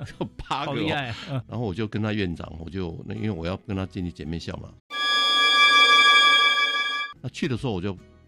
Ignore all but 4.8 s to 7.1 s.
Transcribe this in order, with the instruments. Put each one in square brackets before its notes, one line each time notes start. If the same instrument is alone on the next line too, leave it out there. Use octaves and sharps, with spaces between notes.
[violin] D6 G#6